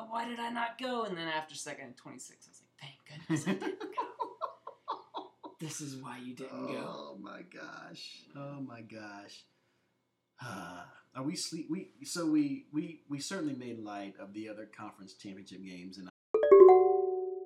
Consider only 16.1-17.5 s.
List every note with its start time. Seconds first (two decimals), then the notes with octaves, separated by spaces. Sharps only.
16.34 A4
16.43 D5
16.51 G4
16.60 F#4
16.69 F#5